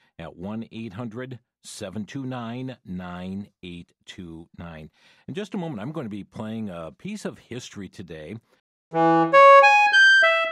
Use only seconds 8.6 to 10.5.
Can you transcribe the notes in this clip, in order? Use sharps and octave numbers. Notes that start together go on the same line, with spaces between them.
E3
C#5
G#5
G6
E5